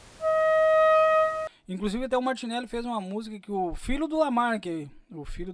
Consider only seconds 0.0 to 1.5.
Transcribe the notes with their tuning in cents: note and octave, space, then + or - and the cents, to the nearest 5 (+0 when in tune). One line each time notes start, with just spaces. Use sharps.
D#5 +25